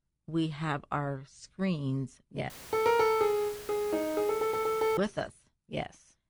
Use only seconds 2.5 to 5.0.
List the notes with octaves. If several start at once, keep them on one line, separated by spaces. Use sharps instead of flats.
A4
A#4
A4
G#4
G#4
D#4
G#4
A4
A4
A4
A4
A4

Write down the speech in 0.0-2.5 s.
we have our screens yes.